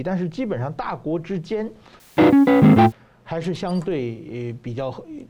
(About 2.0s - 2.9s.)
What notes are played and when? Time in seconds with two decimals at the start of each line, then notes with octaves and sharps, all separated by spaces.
2.18 D4 D#4 F4 F#4 B4
2.32 C#4
2.47 C#4 B4
2.62 D#3 G#3 A#3 C4
2.76 A2 A3 F4 G5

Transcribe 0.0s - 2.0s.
但是基本上大国之间